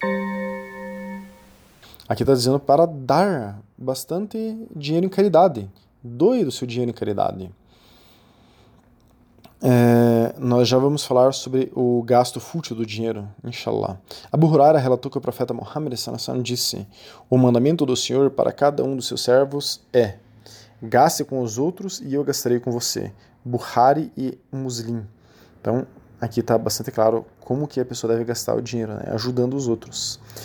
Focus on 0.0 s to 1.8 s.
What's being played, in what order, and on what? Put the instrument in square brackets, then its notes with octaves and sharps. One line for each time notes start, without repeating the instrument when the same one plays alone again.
[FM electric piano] G3 C5 A#5 A6 A#6 C#7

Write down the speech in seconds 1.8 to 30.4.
Aqui está dizendo para dar bastante dinheiro em caridade. Doe do seu dinheiro em caridade. É, nós já vamos falar sobre o gasto fútil do dinheiro, inshallah. Abu Huraira relatou que o profeta Muhammad disse: O mandamento do Senhor para cada um dos seus servos é: gaste com os outros e eu gastarei com você. Buhari e Muslim. Então, aqui está bastante claro como que a pessoa deve gastar o dinheiro, né? ajudando os outros.